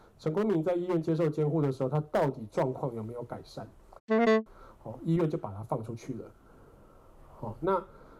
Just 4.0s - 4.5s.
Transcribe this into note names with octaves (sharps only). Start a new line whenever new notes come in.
A3
A#3
A3